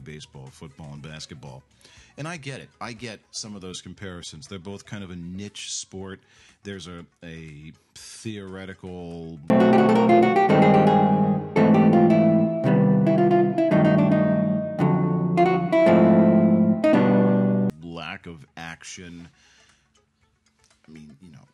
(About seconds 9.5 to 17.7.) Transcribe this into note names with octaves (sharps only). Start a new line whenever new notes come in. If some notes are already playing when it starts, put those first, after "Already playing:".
Already playing: B2 F#3 A3 C4
F#4
G4
F#4
A4
A#4
F4
F#4
G4
G2 D#3 G#3 C4 A4
G#4
G4
G#4
G#2 E3 A3 C4 A4
G4
F4
E4
C3 D#3 G3 B3
E4
F4
F4
E4
G2 D#3 F#3 A3 D#4
D#4
D4
D#4
F2 D3 F#3
F4
F#4
E4
G#2 F3 A3 C4
D#4
B2 G3 B3 D4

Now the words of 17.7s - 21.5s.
lack of action. I mean, you know,